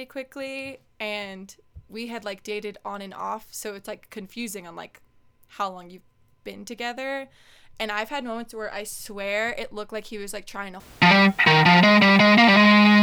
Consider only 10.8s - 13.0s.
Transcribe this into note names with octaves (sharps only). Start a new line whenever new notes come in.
F3
G3
D#3
F3
G#3
G3
G#3
A#3
G3
G#3